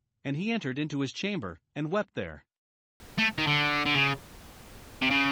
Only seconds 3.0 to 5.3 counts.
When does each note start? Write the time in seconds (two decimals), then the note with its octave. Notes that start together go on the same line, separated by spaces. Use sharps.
3.18 A3
3.38 D#3
3.47 D3
3.86 D3
3.95 C#3
5.02 C3
5.11 C#3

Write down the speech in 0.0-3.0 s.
and he entered into his chamber, and wept there.